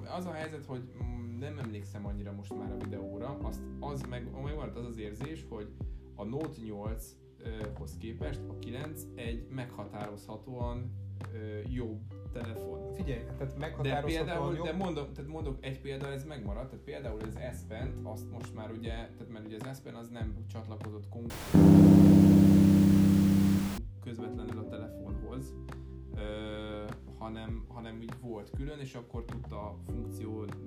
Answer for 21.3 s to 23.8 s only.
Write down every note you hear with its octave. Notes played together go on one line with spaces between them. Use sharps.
E2 G2